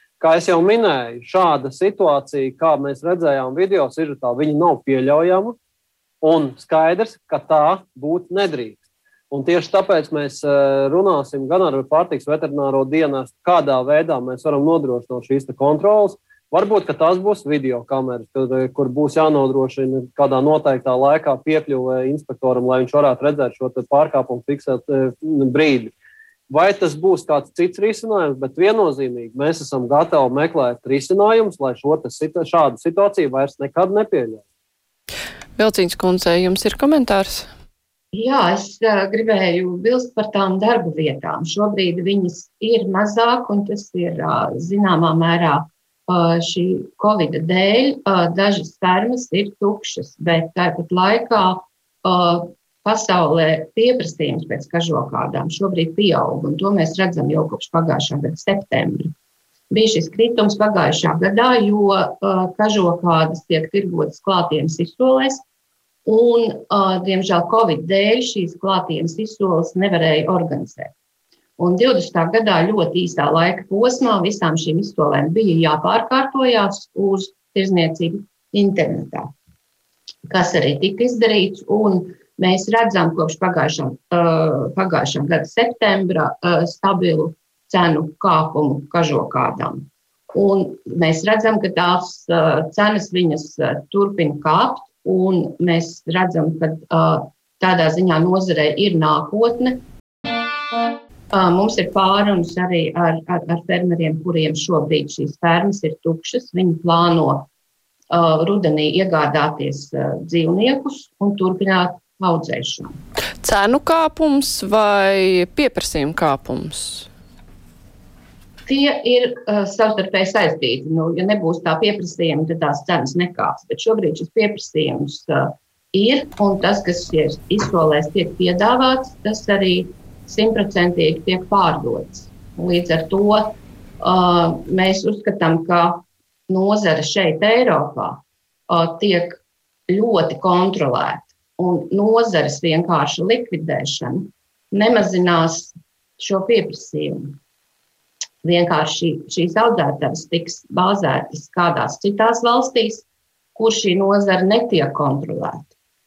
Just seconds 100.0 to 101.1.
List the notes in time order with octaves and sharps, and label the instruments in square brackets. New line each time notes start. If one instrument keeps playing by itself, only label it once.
[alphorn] A#3 [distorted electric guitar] D4
[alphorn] A#3